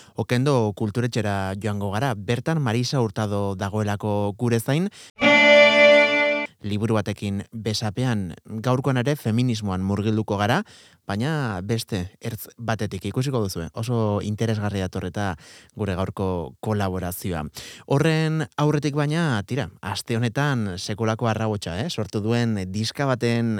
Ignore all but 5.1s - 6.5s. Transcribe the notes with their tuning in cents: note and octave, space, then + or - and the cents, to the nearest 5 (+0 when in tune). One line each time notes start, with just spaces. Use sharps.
A3 +0 D4 -10 D5 +0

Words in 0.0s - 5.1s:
okendo kulturetxera joango gara. Bertan Marisa Hurtado dagoelako gure zain,